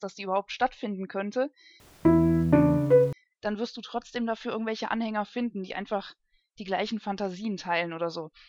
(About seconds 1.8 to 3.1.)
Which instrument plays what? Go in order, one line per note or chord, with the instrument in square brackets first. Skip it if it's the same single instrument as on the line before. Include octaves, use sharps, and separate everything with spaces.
[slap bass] E2 [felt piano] E4
[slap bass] C#3 [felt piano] D4
[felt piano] B4